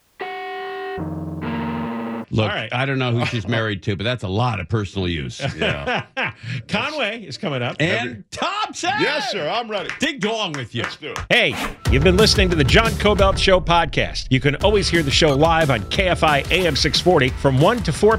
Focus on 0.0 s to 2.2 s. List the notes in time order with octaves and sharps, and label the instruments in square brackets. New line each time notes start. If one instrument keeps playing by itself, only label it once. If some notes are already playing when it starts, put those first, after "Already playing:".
[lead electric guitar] G4 F#5
[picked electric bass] F2 D#3
[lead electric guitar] A2 A#3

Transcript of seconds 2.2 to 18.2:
Look, All right. I don't know who she's married to, but that's a lot of personal use. Yeah. Conway is coming up. And Thompson. yes, sir. I'm ready. Dig along with you. Let's do it. Hey, you've been listening to the John Kobylt Show podcast. You can always hear the show live on KFI AM 640 from 1 to 4